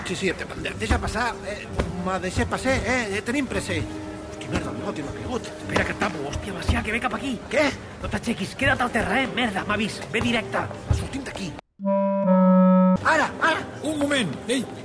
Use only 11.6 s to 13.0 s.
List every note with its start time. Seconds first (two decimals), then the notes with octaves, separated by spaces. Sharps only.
11.82 G3
12.25 F#3